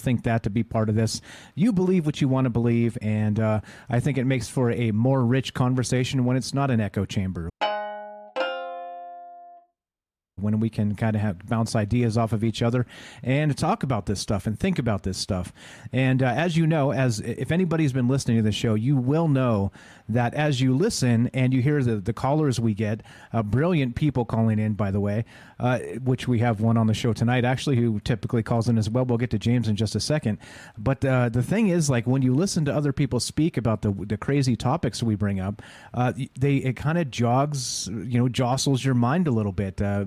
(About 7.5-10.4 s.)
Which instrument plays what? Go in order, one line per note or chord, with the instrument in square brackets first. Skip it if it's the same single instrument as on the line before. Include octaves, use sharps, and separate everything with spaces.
[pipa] G#3 F#5
C4 F4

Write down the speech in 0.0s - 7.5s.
think that to be part of this. You believe what you want to believe, and uh, I think it makes for a more rich conversation when it's not an echo chamber.